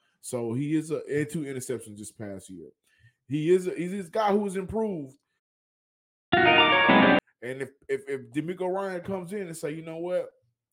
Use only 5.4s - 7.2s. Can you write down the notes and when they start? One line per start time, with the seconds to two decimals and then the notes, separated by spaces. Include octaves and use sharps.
6.33 F4 F#4
6.46 D#4 A#4
6.58 A#5 D6
6.72 C#5
6.89 F#3 G#3 B3 C4 E4
7.02 D4 G4 G#4 C5 D5